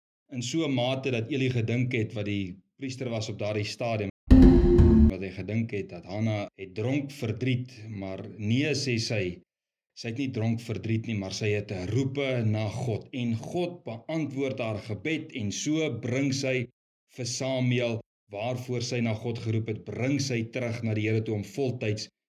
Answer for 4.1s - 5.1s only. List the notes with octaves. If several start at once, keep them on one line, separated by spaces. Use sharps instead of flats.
C4
F4
D1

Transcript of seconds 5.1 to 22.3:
dat hy gedink het dat Hanna het dronk verdriet, maar nee sê sy, Sy het nie dronk verdriet nie, maar sy het 'n roepe na God en God beantwoord haar gebed en so bring sy vir Samuel waarvoor sy na God geroep het, bring sy terug na die Here toe om voltyds